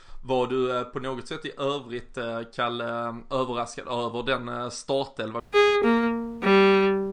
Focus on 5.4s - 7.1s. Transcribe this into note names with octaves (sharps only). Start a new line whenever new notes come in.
G#4
A#3
G3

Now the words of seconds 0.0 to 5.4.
Var du eh, på något sätt i övrigt, eh, Kalle, eh, överraskad över den startelva